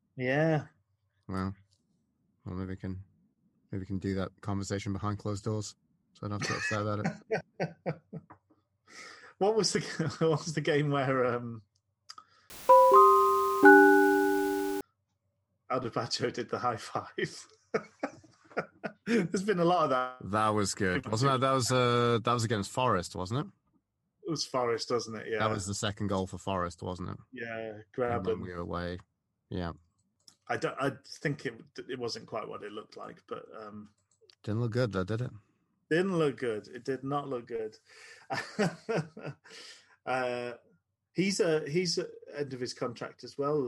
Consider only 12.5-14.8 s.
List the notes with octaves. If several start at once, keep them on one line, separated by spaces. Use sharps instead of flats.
C5 B5
G4 C6 D#6
D4 G4 G#5 F#6